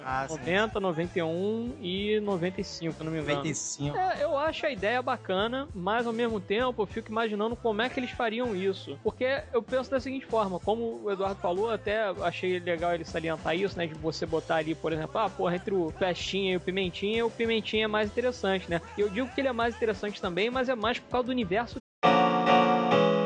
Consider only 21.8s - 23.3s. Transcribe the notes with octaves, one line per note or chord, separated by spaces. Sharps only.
D3 F3 A#3 C#4 F#4
D3 F3 A#3 C#4 F#4
E3 G#3 C#4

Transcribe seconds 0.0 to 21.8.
Ah, 90, sim. 91 e 95, se não me engano. 95. É, eu acho a ideia bacana, mas ao mesmo tempo eu fico imaginando como é que eles fariam isso. Porque eu penso da seguinte forma, como o Eduardo falou, até achei legal ele salientar isso, né? De você botar ali, por exemplo, ah, porra, entre o Pestinha e o Pimentinha, o Pimentinha é mais interessante, né? Eu digo que ele é mais interessante também, mas é mais por causa do universo